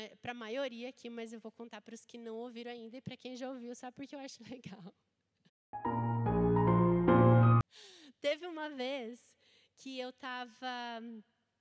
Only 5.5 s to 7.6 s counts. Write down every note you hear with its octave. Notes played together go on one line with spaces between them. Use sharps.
G#5
A#2 A#4 A#5
A#1 G#4 G#5
A#5
F3 C5 C6
A#2 C5 C6
D#6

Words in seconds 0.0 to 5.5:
para a maioria aqui, mas eu vou contar para os que não ouviram ainda e para quem já ouviu, sabe porque eu acho legal.